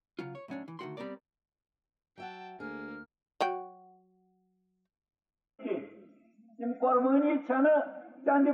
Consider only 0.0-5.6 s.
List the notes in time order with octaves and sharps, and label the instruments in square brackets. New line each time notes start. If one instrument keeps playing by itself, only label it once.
[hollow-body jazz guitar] C#3 F#3 F4
C#5
A2 F#3 C#4 D4
E3
D2 D#3 A3 F#4 G5 C6
G3 B3 C4 A#4 D5
[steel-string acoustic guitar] F#3 E5 F#5 [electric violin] G5 A5
[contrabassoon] D2 [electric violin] A#3 [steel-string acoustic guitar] G#4 [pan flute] F6
[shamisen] F#3 F#4 G5